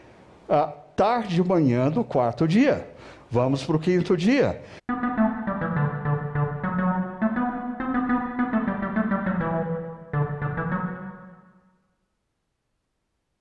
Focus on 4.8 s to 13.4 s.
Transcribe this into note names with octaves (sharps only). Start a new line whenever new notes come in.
B3
B3
A3
G3
E3
D3
D3
D3
F#3
F#3
A3
B3
C4
B3
B3
B3
A3
G3
G3
A3
G3
F#3
E3
D3
D3
E3
F#3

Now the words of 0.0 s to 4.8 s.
a tarde e manhã do quarto dia. Vamos para o quinto dia.